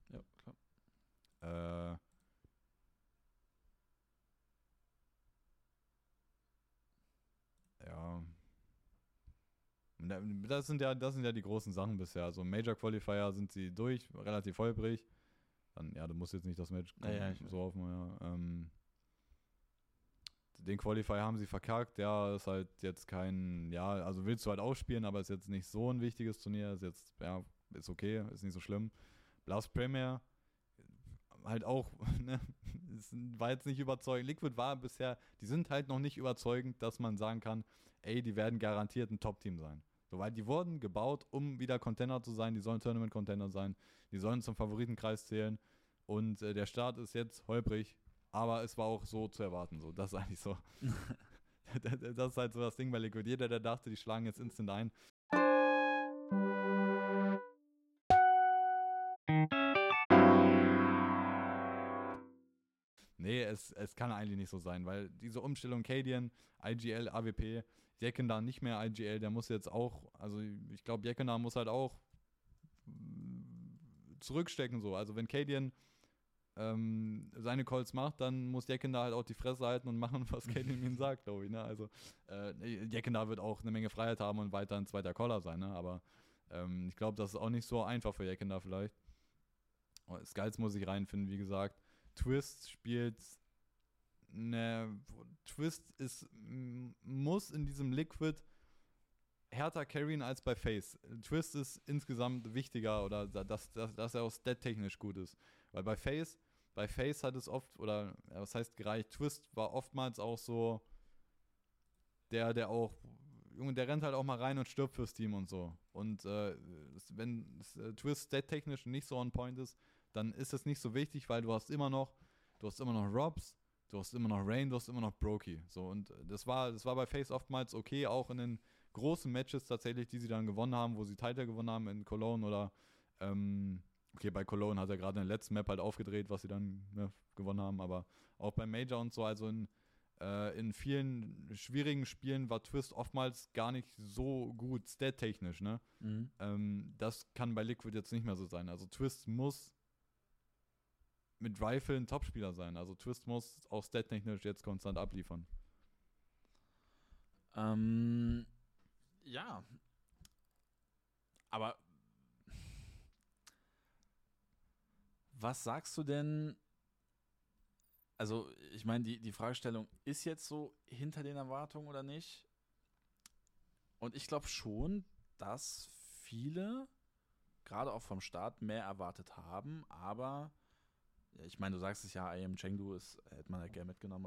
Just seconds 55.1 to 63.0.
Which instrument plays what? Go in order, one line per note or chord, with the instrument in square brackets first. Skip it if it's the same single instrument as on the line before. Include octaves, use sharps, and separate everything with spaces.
[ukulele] D4 C5 [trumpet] G#5
[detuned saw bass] G3 [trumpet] B4
[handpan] F#5
[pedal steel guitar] D#3
C#4 E5
G4 D5
F#5 A5 D6
[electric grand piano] G2 F#3 C4 E4 F#4 F5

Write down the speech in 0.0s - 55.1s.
Ja, klar. Äh, ja. Das sind ja, das sind ja die großen Sachen bisher. Also Major Qualifier sind sie durch, relativ holprig. Dann, ja, du musst jetzt nicht das Match Ja, ja, so offen, ja. Ähm, den Qualifier haben sie verkackt, ja, ist halt jetzt kein, ja, also willst du halt ausspielen, aber ist jetzt nicht so ein wichtiges Turnier, ist jetzt, ja, ist okay, ist nicht so schlimm. Blast Premier, halt auch, ne, war jetzt nicht überzeugend. Liquid war bisher, die sind halt noch nicht überzeugend, dass man sagen kann, ey, die werden garantiert ein Top-Team sein. So, weil die wurden gebaut, um wieder Contender zu sein, die sollen Tournament-Contender sein, die sollen zum Favoritenkreis zählen. Und äh, der Start ist jetzt holprig, aber es war auch so zu erwarten. So, das ist eigentlich so. das ist halt so das Ding bei Liquid. Jeder, der dachte, die schlagen jetzt instant ein.